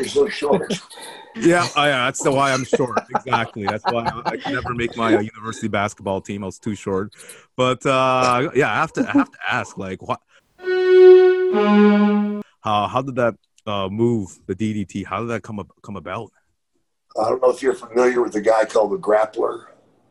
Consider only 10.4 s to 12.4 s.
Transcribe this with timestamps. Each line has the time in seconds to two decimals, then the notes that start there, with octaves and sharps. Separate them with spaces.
10.63 F#4
11.53 G#3